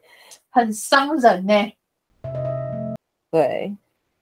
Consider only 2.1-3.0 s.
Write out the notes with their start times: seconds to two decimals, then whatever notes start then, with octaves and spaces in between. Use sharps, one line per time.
2.24 C3 E5
2.35 D#5
2.45 E5
2.68 F3 A3